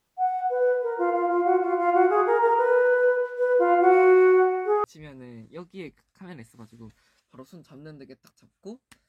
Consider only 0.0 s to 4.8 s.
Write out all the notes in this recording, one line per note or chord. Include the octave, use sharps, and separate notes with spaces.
F#5
B4
A#4
F4
F4
F4
F#4
F4
F4
F#4
G#4
A#4
A#4
B4
B4
F4
F#4
G#4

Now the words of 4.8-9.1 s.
치면은, 여기에 카메라 있어가지고, 바로 손 잡는 데게 딱 잡고,